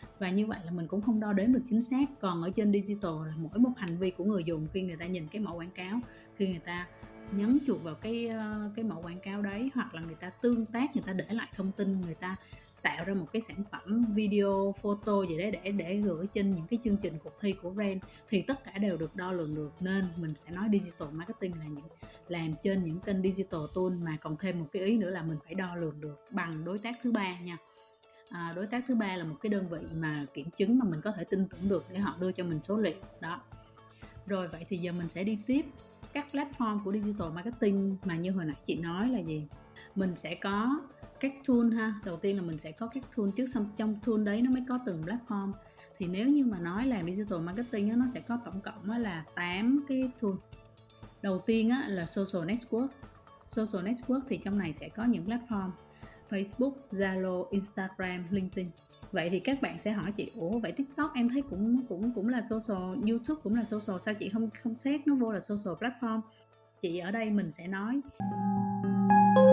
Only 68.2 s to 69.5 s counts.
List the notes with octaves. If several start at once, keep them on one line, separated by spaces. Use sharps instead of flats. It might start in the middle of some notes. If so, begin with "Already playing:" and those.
Already playing: A#2 G3 G5 G#5
G3
A#2
G3
A#2 G#5
G3 C5